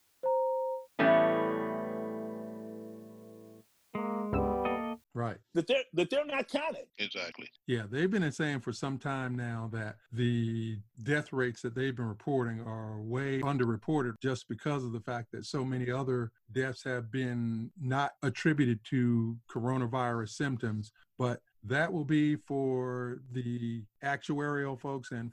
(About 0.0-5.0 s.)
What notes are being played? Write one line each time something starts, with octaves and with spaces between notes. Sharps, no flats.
C5 A#5
A2 E3 G3 A3 B3 C#4
G#3 A#3
C#2 G2 G3 B3 E6
A#3 A4 D#5